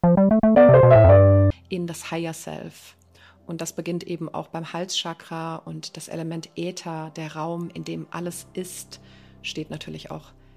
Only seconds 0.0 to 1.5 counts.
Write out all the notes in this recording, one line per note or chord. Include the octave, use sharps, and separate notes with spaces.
F3
G3
A3
A3
B3 D5
C3 C5
B2
A2 E5
F2
G2 D5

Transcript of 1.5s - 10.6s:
in das Higher Self. Und das beginnt eben auch beim Halschakra und das Element Äther, der Raum, in dem alles ist, steht natürlich auch